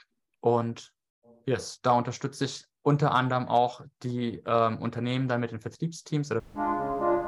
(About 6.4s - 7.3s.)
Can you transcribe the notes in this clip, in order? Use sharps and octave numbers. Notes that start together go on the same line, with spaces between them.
G#3 D4 F4
C#3
G#3 D4 F4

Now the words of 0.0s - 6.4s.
Und yes, da unterstütze ich unter anderem auch die ähm, Unternehmen dann mit den Vertriebsteams oder